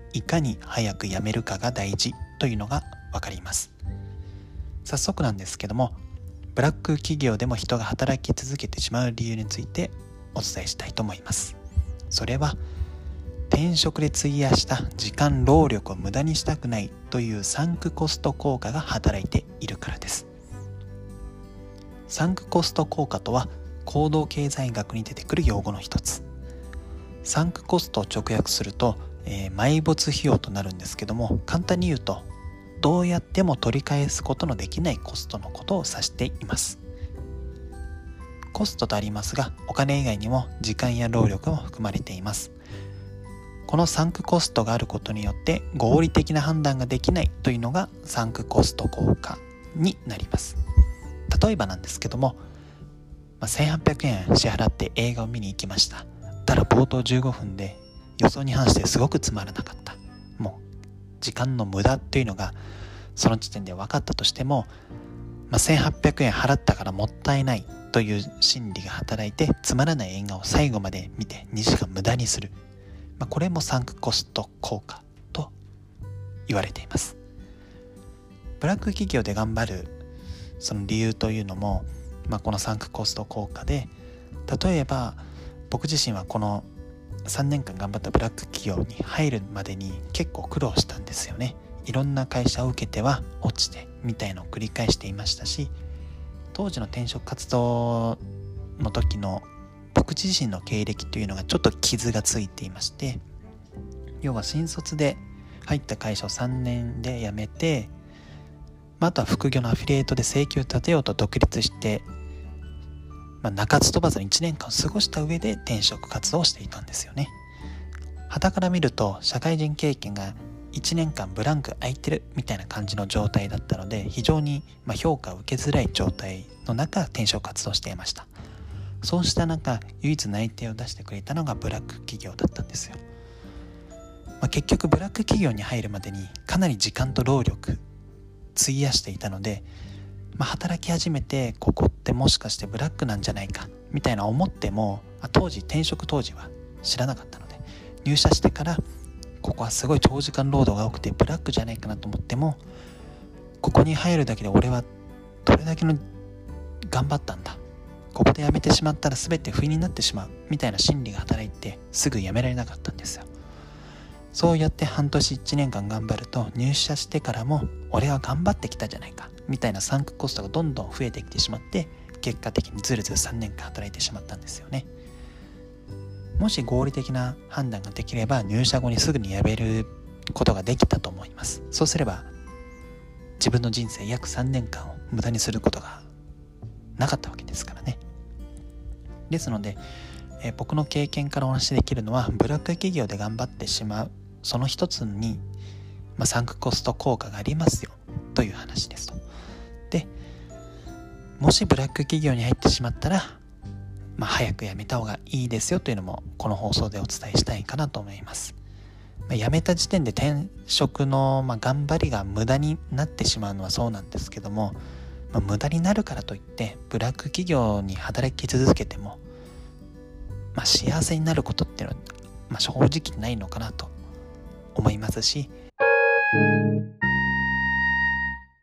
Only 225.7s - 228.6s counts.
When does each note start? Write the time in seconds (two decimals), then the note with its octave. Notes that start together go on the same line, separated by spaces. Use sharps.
225.80 A#4 C5 C#5 G#5
226.33 A2 D3 G#3
227.03 C2 A#5